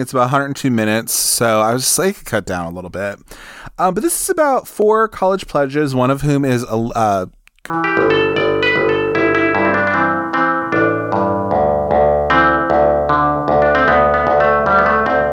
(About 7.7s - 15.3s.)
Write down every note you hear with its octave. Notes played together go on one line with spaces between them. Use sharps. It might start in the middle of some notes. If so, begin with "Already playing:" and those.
Already playing: E3
G4
G1
A4
G1 D5
B4
G1
A4
G1 E4
E4
G2 E4
C4
D4
D4
E3 C4
E3 C4
A1 D4
G2
D2
D2
E3 C4
D2
D3
D2
D4
C4
D2 B3
B3
D2
A3
D2 G3
B3
A3
D2 C4